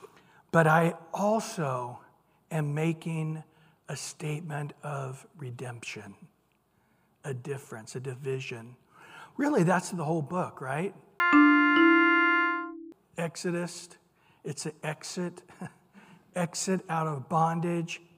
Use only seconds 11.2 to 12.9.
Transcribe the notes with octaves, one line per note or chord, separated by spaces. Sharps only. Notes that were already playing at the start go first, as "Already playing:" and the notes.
Already playing: F4
D4
E4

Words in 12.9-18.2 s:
Exodus, it's an exit, exit out of bondage